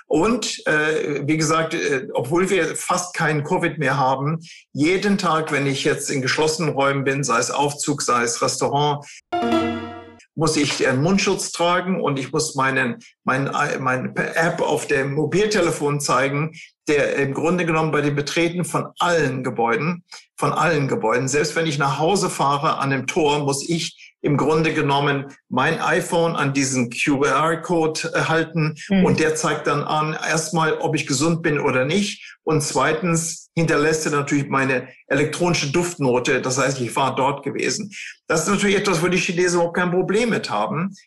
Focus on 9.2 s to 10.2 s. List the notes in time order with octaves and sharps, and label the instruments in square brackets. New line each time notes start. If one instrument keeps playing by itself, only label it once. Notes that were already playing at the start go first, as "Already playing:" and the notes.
[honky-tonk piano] F4
A#3
E4
A#3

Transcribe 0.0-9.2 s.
Und äh, wie gesagt, äh, obwohl wir fast keinen Covid mehr haben, jeden Tag, wenn ich jetzt in geschlossenen Räumen bin, sei es Aufzug, sei es Restaurant,